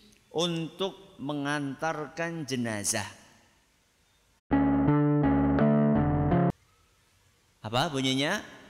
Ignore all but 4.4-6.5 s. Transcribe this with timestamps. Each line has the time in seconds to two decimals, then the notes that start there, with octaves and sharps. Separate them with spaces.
4.51 D2 C#4
4.87 D3 D4
5.23 D2 C#4
5.60 D3 A3
5.95 F1 D3
6.31 C#3 F3